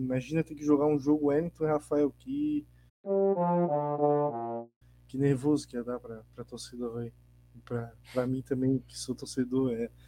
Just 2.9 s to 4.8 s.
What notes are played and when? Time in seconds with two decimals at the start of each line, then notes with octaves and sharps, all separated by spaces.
3.06 G3
3.36 F3
3.68 D3
3.98 D3
4.29 A#2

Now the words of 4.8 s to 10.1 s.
que nervoso que ia dar pra, pra vai. Pra, pra mim também, que sou torcedor, é,